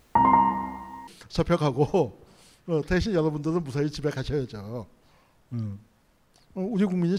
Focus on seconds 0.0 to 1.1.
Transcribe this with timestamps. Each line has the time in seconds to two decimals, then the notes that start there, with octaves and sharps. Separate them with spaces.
0.15 C2 A#5
0.25 C6
0.33 A#5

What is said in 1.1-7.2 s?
잡혀가고 어, 대신 여러분들은 무사히 집에 가셔야죠. 음. 어, 우리 국민이